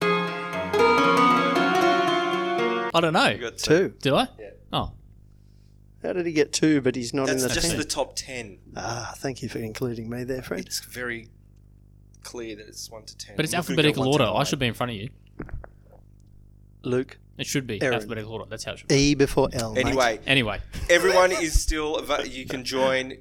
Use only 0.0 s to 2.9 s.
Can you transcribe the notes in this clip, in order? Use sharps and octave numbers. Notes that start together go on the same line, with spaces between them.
F3 G#4
F3
F#2
G#4
B3 A#4
C#4
F3
B3
F3
C#4
F#3 F4
F#4
F#3 F4
F#3 F4
F#3
A#3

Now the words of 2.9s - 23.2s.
I don't know. You got two. Two. Did I? Yeah. Oh, How did he get two, but he's not That's in the just ten? the top 10. Ah, thank you for including me there, Fred. It's very clear that it's 1 to 10. but it's I'm not gonna go alphabetical order. I should be in front of you. Luke, It should be Aaron. alphabetical order. That's how it should be. E before L. mate. Anyway, Anyway, everyone is still. ava- You can join.